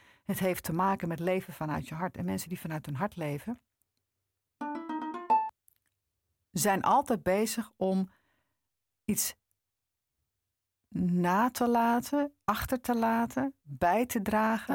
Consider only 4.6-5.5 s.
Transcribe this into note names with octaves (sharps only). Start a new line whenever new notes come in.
D4
E4
D#4
D#4
F4
A5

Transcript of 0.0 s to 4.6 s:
Het heeft te maken met leven vanuit je hart. En mensen die vanuit hun hart leven,